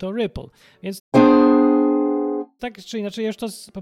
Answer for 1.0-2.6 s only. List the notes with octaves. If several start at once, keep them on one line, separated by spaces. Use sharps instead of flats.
B3 D4 G#4 C5 G5